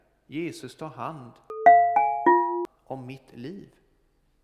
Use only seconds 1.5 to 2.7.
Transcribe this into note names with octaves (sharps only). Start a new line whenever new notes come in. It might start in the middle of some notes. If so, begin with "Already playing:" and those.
Already playing: A4
F5
G#5
F4